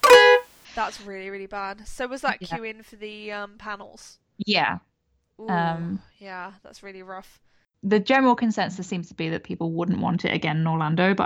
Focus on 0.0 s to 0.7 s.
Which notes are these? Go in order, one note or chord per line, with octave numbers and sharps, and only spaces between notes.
G#4 B4 C5 D5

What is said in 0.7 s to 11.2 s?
That's really, really bad. So, was that Yeah. queue in for the um, panels? Yeah. Ooh, Um, yeah, that's really rough. The general consensus seems to be that people wouldn't want it again in Orlando, but